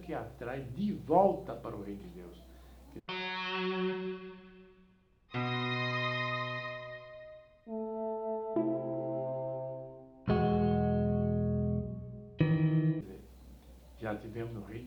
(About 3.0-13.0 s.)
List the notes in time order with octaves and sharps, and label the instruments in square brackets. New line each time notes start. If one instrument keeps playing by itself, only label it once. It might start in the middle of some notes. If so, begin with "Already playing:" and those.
[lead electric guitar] F#3
[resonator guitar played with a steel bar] B2 [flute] D#5 [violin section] C6 D#6 A#6
[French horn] A3
[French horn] C3 [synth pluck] E4
[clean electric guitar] B1 E2 G#3 F#4
D#3 E3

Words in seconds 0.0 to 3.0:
que atrai de volta para o reino de Deus. Quer